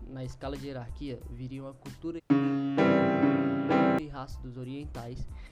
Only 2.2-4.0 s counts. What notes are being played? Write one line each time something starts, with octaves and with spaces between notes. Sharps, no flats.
C#3
E3 G3 C4
C#3
E3 G3 C4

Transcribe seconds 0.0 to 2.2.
na escala de hierarquia, viriam a cultura